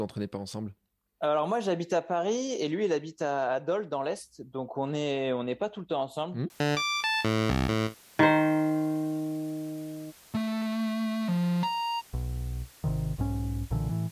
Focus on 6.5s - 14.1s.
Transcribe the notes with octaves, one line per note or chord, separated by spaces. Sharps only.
D3
D6
A5
A2
C2
A2
D#3 C5
A3
F3
A#5
B1
G#1 C#2 C3 D#3
B1 G#2 C#4
B1 A#2 D3 E3
A2 E3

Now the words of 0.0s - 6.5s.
entraînez pas ensemble? Alors moi j'habite à Paris et lui il habite à, Dole dans l'est donc on est on n'est pas tout le temps ensemble mmh.